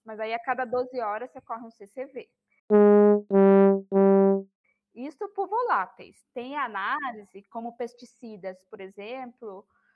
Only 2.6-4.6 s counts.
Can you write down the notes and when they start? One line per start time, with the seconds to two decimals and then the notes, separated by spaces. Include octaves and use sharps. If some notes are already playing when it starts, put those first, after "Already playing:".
2.71 G#3
3.33 G3
3.93 G3